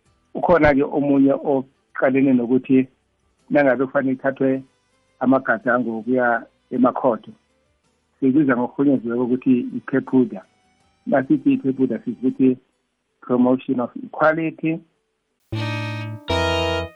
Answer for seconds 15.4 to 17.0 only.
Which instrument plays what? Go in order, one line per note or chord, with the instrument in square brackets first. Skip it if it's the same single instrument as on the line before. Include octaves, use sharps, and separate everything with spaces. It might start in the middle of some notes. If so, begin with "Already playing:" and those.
[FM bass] A2 [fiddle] D4 D#4
[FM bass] F2 [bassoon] E3 [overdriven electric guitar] A#4 [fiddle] D#5